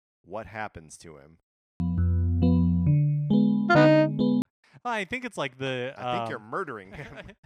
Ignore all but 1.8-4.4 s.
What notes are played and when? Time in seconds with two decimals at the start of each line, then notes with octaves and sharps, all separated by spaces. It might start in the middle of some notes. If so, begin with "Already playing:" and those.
Already playing: F2 F3 B3
1.98 F2
2.42 F3 B3
2.87 D3
3.30 G#3 B3
3.70 F4
3.75 D3 B3 D#4
4.19 G#3 B3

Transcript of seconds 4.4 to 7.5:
i think it's like the I think you're um, murdering him.